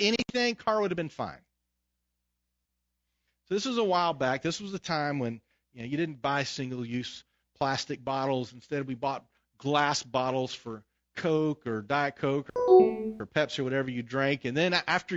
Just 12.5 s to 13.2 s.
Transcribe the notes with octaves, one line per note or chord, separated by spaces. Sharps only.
B4
F#4
A3